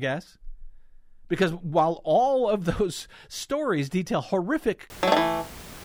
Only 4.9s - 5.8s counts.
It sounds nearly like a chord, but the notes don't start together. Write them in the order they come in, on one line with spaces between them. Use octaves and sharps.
F#3 A3 D#3 E3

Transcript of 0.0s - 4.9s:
guess. Because while all of those stories detail horrific